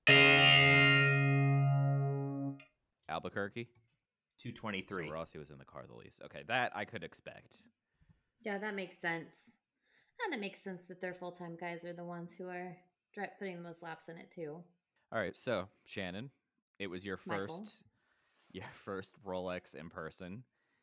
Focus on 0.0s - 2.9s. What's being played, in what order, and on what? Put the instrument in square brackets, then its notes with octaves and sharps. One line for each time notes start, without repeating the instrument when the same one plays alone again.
[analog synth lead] C#3 [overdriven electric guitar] D#5 F5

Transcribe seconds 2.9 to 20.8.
Albuquerque? 223. So Rossi was in the car the least. Okay, that I could expect. Yeah, that makes sense. And it makes sense that their full time guys are the ones who are putting the most laps in it too. All right, so Shannon, it was your Michael. first your first Rolex in person